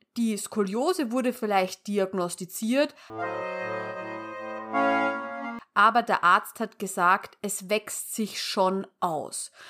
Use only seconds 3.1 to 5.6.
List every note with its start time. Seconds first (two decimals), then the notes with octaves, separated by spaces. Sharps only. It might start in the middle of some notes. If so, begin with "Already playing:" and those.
Already playing: A2
3.18 F5
3.22 F#3 C5 D#5
3.60 A2
3.98 A2
4.36 A2
4.73 C#4 C#5 F5
5.12 A#3
5.43 F5